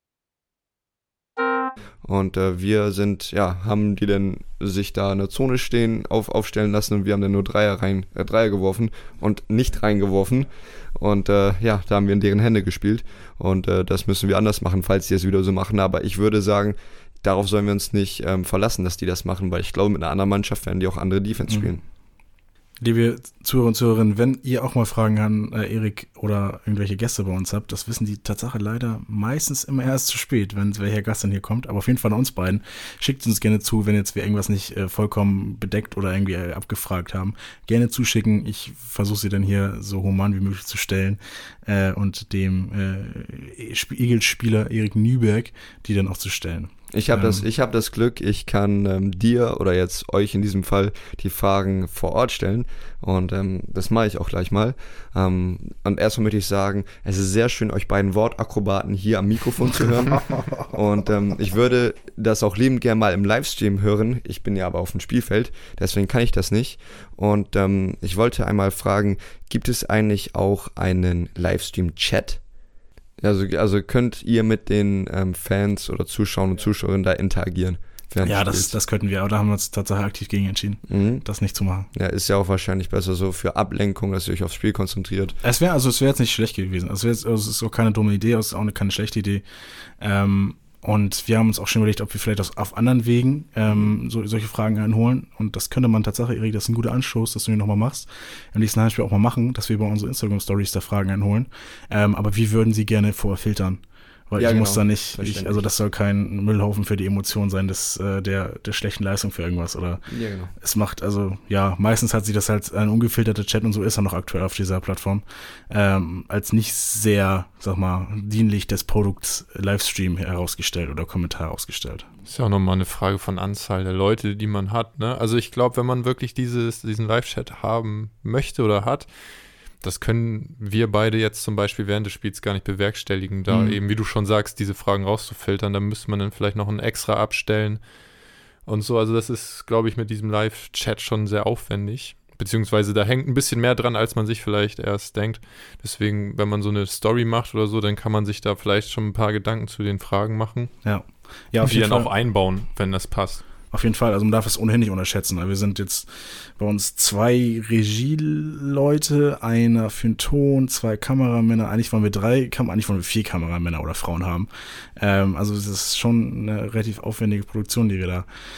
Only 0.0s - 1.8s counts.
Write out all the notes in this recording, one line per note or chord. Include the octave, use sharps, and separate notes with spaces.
C4 A#4